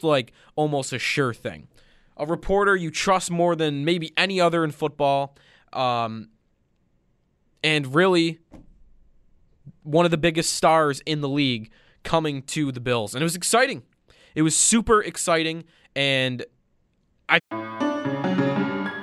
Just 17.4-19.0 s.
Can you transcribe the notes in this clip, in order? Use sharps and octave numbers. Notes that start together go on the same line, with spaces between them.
A2
D4
C#3
F#3
C#3
G2
G#6